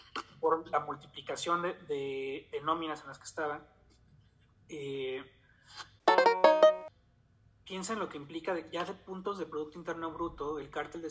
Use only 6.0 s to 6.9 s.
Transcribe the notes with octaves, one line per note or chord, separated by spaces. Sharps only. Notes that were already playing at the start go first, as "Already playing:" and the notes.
F#3 A4
C5
A#4
D#4 C#5
D#5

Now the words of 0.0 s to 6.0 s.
por la multiplicación de, nóminas en las que estaban, eh,